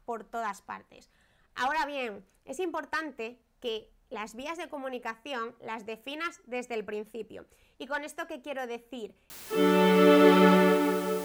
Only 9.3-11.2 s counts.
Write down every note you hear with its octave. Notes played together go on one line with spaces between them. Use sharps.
F#3 D4 A4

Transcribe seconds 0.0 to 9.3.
por todas partes. Ahora bien, es importante que las vías de comunicación las definas desde el principio. ¿Y con esto qué quiero decir?